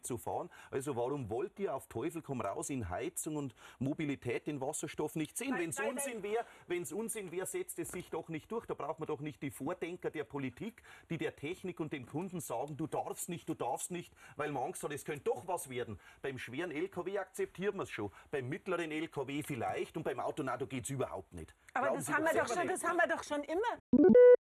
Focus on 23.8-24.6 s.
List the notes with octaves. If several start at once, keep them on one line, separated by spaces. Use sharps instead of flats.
B3
D4
F#4
A3
B4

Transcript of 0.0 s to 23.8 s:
zu fahren. Also warum wollt ihr auf Teufel komm raus in Heizung und Mobilität den Wasserstoff nicht sehen? Wenn es Unsinn wäre, wenn es Unsinn wäre, setzt es sich doch nicht durch. Da braucht man doch nicht die Vordenker der Politik, die der Technik und dem Kunden sagen, du darfst nicht, du darfst nicht, weil man Angst hat, es könnte doch was werden. Beim schweren LKW akzeptiert man es schon, beim mittleren LKW vielleicht und beim Auto, na, da geht es überhaupt nicht. Aber Glauben das haben, wir doch schon, das haben wir doch schon immer.